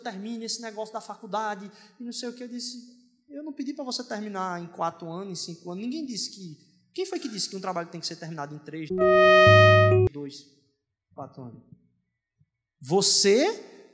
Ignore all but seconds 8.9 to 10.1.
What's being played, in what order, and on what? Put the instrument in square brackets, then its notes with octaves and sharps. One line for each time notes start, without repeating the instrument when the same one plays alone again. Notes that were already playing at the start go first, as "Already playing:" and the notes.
Already playing: [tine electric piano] F#3 F#4
[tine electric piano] F#4 [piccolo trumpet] D#5
[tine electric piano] G#2
F#4